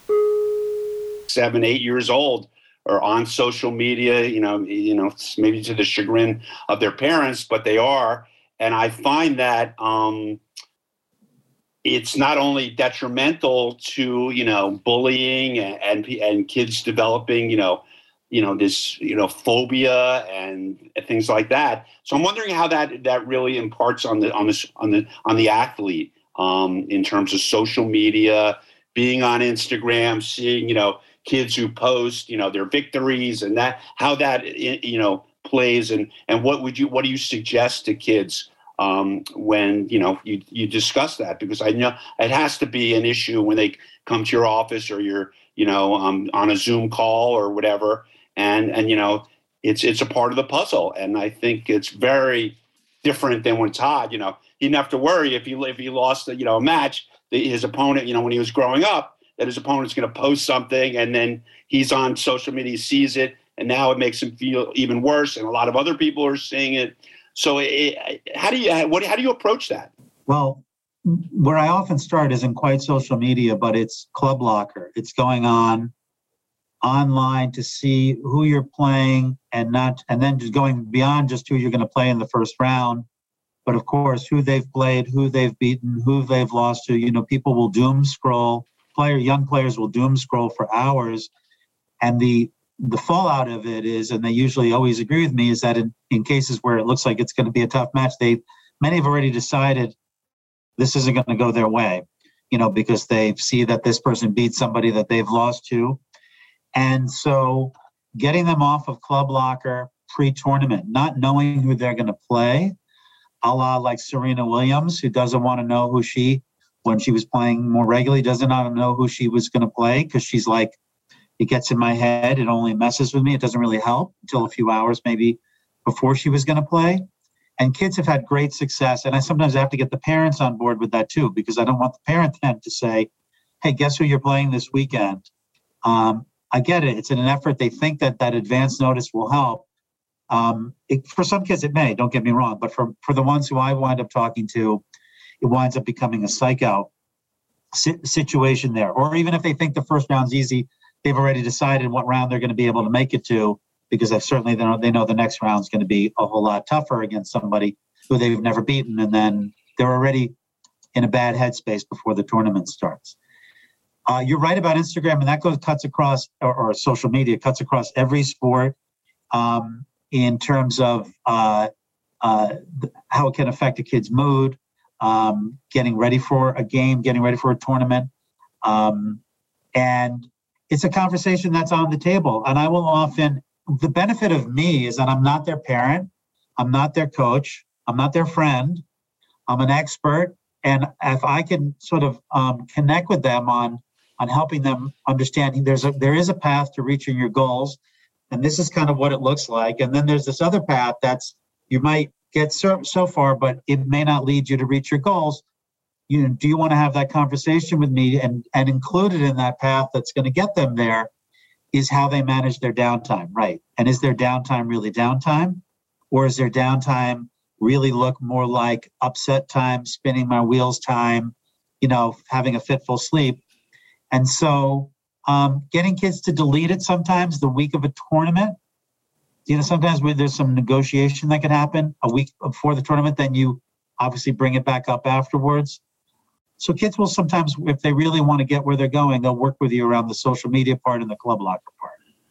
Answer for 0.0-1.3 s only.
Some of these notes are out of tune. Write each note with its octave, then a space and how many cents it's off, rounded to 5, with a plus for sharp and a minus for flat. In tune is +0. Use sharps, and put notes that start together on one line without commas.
G#4 +15